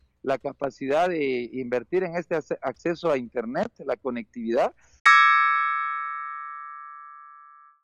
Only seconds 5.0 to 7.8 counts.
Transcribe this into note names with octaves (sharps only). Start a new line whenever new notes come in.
D6 E6 G#6 A#6 C#7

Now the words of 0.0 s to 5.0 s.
la capacidad de invertir en este acceso a Internet, la conectividad,